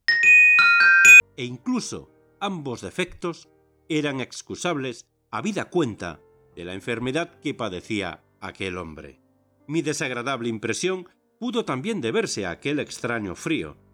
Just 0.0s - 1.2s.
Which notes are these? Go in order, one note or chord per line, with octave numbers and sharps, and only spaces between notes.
A#6
D#7
F6
G6
D#7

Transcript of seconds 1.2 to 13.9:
e incluso ambos defectos eran excusables habida cuenta de la enfermedad que padecía aquel hombre. Mi desagradable impresión pudo también deberse a aquel extraño frío,